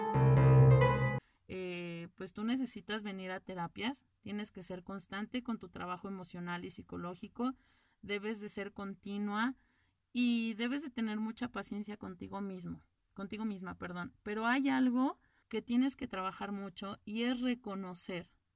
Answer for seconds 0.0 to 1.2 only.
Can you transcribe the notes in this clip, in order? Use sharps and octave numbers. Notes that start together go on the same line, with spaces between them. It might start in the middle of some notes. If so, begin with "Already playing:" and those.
Already playing: G#3 A4
C2
C2
B2
C5
G#3 B4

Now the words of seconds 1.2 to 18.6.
Eh, pues tú necesitas venir a terapias, tienes que ser constante con tu trabajo emocional y psicológico, debes de ser continua y debes de tener mucha paciencia contigo mismo, contigo misma, perdón. Pero hay algo que tienes que trabajar mucho y es reconocer.